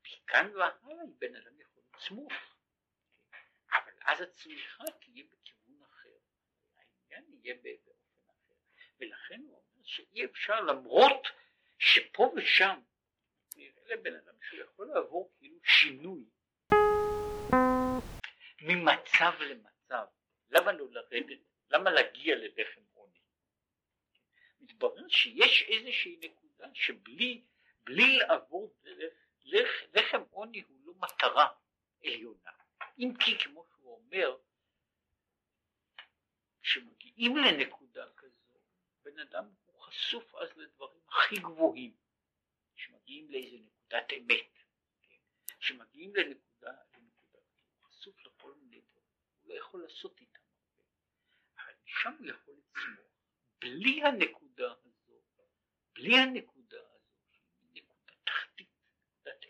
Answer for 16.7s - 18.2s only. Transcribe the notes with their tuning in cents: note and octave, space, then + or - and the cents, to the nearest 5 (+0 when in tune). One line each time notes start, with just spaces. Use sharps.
G#4 +15
C4 -40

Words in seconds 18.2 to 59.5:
ממצב למצב, למה לא לרדת, למה להגיע עוני? מתברר שיש איזושהי נקודה שבלי בלי לעבור דרך לח, לחם עוני הוא לא מטרה עליונה, אם כי כמו שהוא אומר כשמגיעים לנקודה כזו בן אדם הוא חשוף אז לדברים הכי גבוהים. שמגיעים לאיזה נקודת אמת כשמגיעים לנקודה, לנקודה, הוא חשוף לכל מיני דברים, הוא לא יכול לעשות איתם הרבה, אבל משם הוא יכול לצמוח. בלי הנקודה הזו, בלי הנקודה הזו, נקודה תחתית, נקודת